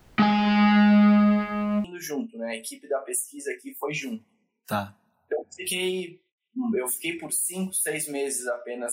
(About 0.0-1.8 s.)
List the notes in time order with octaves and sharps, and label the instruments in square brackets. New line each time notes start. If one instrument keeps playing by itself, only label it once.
[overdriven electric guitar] G#3 G#5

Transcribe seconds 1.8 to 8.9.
indo junto, né? A equipe da pesquisa aqui foi junto. Tá. Eu fiquei, eu fiquei por cinco, seis meses apenas